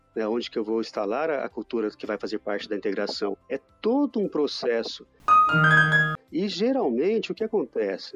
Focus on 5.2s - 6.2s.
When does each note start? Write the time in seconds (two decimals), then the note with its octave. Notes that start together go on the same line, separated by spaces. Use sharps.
5.28 D#6
5.49 D#3 F6
5.64 G6
5.71 G#6
5.77 G6
5.92 G#6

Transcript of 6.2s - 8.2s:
E geralmente o que acontece?